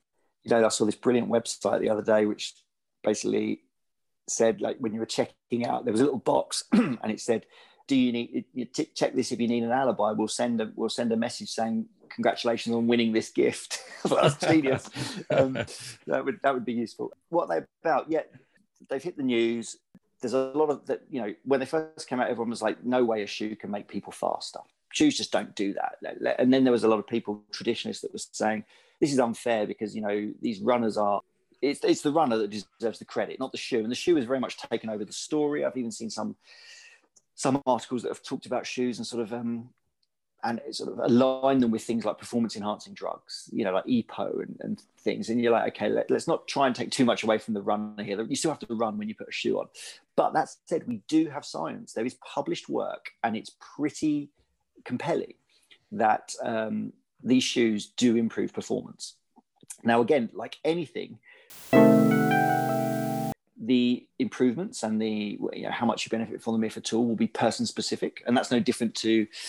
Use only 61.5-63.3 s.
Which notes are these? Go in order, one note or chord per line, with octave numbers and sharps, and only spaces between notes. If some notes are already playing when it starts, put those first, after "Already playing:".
C3 D#3 A3 E5
F#5
G5
F#5
E5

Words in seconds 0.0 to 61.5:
You know, I saw this brilliant website the other day, which basically said like when you were checking out, there was a little box and it said, "Do you need you t- check this if you need an alibi? We'll send a we'll send a message saying congratulations on winning this gift." That's genius. um, that would that would be useful. What they about? Yeah, they've hit the news. There's a lot of that. You know, when they first came out, everyone was like, "No way a shoe can make people faster." Shoes just don't do that. And then there was a lot of people, traditionalists, that was saying this is unfair because you know these runners are it's, it's the runner that deserves the credit, not the shoe. And the shoe has very much taken over the story. I've even seen some some articles that have talked about shoes and sort of um, and sort of align them with things like performance enhancing drugs, you know, like EPO and, and things. And you're like, okay, let, us not try and take too much away from the runner here. You still have to run when you put a shoe on. But that said, we do have science. There is published work, and it's pretty compelling that um, these shoes do improve performance. Now, again, like anything,